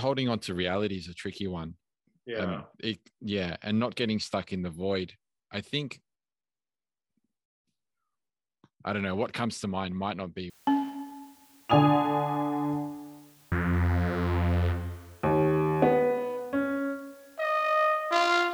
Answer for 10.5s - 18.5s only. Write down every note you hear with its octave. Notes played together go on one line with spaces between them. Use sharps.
C#4
D3 D4 G#5 D#6 F7
F2
D#2
B3
C#4
D#5
F4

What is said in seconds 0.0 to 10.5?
holding on to reality is a tricky one. Yeah. Um, it, yeah, and not getting stuck in the void. I think I don't know what comes to mind might not be